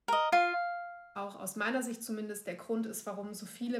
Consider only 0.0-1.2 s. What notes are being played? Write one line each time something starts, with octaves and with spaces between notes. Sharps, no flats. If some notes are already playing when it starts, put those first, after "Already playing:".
A#4 D#5
F4 F5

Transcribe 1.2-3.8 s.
auch aus meiner Sicht zumindest der Grund ist, warum so viele